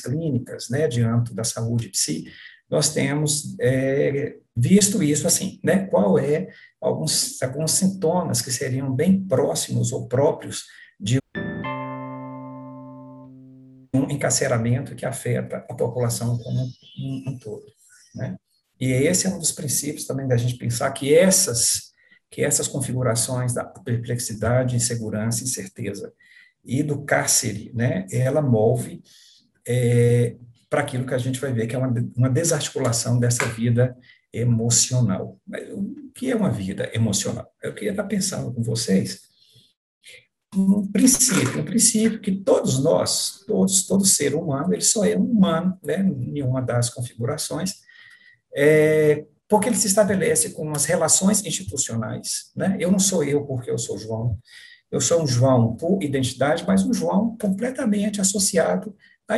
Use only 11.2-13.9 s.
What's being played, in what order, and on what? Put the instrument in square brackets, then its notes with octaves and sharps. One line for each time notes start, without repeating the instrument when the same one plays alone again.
[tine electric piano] A#1 G3 A6 [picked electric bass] E2 A2
[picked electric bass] C3 [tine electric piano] D5 A5 C6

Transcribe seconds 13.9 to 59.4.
um encarceramento que afeta a população como um, um todo, né. E esse é um dos princípios também da gente pensar que essas, que essas configurações da perplexidade, insegurança, incerteza e do cárcere, né, ela move é, para aquilo que a gente vai ver que é uma, uma desarticulação dessa vida emocional. Mas o que é uma vida emocional? Eu queria estar pensando com vocês um princípio, um princípio que todos nós, todos, todo ser humano, ele só é um humano, né, em uma das configurações, é, porque ele se estabelece com as relações institucionais. Né? Eu não sou eu porque eu sou João, eu sou um João por identidade, mas um João completamente associado a